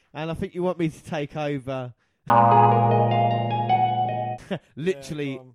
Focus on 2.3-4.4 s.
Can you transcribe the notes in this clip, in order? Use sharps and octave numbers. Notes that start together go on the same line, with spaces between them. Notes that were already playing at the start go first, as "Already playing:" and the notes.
Already playing: A#2 G#3 B3
G#4
A#4
D#5
F5
A#5
G#5
F#5
D#5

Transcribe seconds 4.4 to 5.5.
literally on.